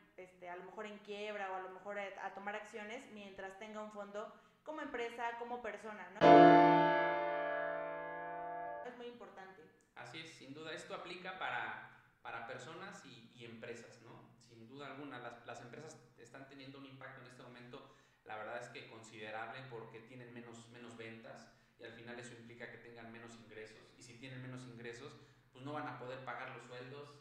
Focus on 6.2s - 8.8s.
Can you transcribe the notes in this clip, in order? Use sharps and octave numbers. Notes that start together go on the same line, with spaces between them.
E3 D4 F4 A4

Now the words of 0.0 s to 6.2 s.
este, a lo mejor en quiebra o a lo mejor a, a, tomar acciones mientras tenga un fondo como empresa, como persona, ¿no?